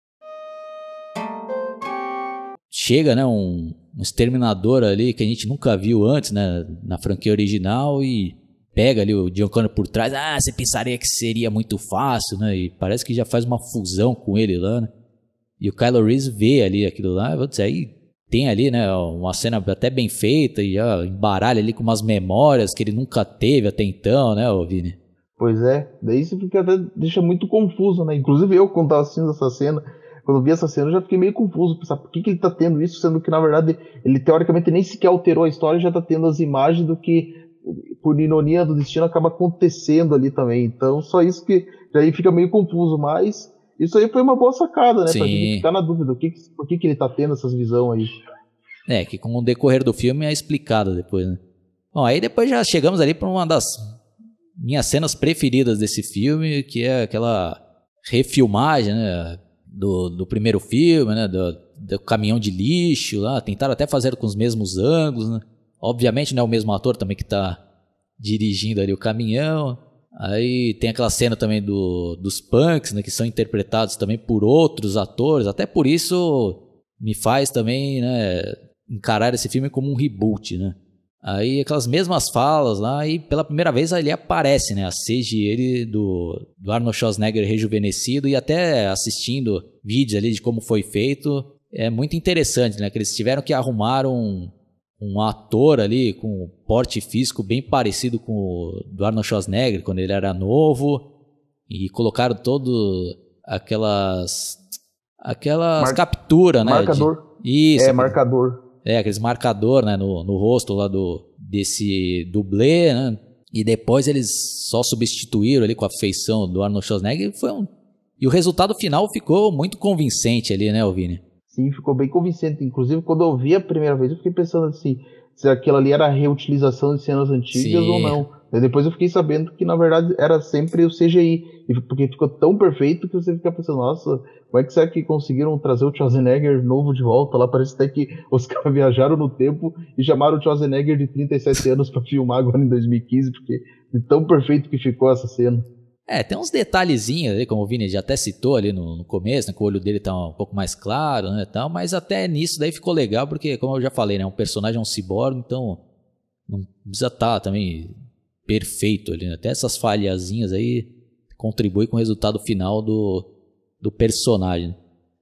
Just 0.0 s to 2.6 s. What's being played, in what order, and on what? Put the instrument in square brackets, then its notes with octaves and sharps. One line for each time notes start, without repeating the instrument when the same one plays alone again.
[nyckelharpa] D#5
[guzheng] G3 A3 A#3
[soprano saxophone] C5
[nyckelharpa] C4 G4 [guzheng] C#5 G#5 [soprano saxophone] C#6